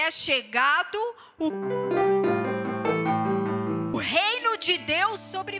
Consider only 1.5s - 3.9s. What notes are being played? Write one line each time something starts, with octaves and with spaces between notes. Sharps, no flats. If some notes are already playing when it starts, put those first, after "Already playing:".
Already playing: G3
C3
B4
C3
F4
G4
G3
A2 F4
G3 C4
A2 C4
E3 A4
A2 G5
G3
A2
E3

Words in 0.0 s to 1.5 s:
é chegado o